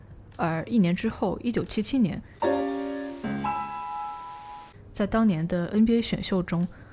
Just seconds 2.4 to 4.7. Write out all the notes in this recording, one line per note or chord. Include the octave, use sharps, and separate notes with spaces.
C#4 F4 G4 C#5 D5 A#5
C#2
G#5 B5 E6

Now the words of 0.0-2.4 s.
而一年之后，一九七七年，